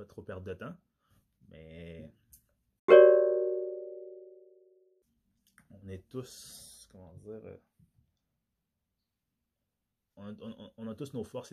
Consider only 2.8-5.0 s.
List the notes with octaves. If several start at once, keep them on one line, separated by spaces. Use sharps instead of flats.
F#4 G4 A#4 C#5 D5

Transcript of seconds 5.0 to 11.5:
on est tous, comment dire, euh, on, a tous nos forces